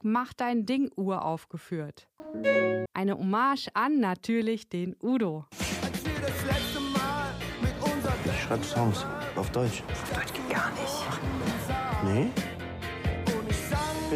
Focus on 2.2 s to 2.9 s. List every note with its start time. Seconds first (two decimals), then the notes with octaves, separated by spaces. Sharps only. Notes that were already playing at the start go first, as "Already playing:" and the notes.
Already playing: D#4
2.34 A2
2.44 C#5
2.55 F#3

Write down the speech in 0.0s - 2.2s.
Mach dein Ding uraufgeführt.